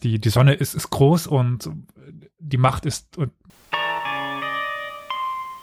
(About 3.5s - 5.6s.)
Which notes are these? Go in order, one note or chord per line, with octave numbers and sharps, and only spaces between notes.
E3 A4 D5 A#5 C#6
C#3 D5 G#5
D5 D#5
C6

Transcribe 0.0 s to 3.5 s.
Die, die Sonne ist, ist groß und die Macht ist,